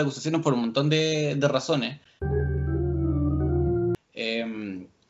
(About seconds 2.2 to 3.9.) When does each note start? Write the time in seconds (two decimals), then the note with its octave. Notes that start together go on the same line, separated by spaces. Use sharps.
2.21 D#2 C#3 F#3 G4
2.31 G#4
2.39 G4
2.58 G4
2.67 E4
2.76 F4
2.94 E4
3.04 D#4
3.12 D4
3.30 D#4
3.40 F#4
3.49 F4
3.66 A#2 F3